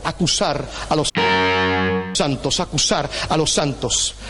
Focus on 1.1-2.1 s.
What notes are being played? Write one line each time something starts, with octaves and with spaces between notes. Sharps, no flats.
F#2 A#4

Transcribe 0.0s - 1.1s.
acusar a los